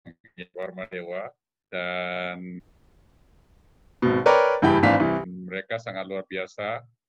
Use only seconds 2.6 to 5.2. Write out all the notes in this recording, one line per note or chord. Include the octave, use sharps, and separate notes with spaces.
G#1 B2
A#4 B4 C#5 D5 G5 A#5
F#1 G2 E3 E4 G4 G5
G#1 G#2 E3 D4 F5 B6
C2 E3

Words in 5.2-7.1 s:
mereka sangat luar biasa,